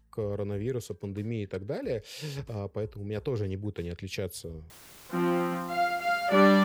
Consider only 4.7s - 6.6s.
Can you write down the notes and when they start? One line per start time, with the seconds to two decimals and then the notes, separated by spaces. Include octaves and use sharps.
5.11 F3 C4
5.70 F5
6.01 F5
6.31 G3 D4 D5